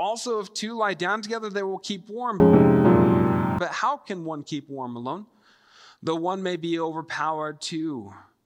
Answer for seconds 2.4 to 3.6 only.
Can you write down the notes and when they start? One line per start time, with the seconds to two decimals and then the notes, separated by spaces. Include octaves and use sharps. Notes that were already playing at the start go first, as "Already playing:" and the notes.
Already playing: F2 G#2 F3 G#3 C#4 F4
2.53 G#2 C3
2.85 F#2 A#2